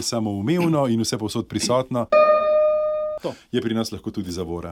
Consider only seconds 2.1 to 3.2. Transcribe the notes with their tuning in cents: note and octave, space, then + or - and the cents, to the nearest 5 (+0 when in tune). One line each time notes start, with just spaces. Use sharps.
D#5 -30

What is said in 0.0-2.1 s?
samoumevno in vse povsod prisotno,